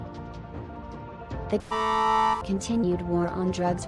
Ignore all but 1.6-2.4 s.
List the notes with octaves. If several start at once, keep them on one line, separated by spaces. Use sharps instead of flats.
A3 A4 A#5 B5 D6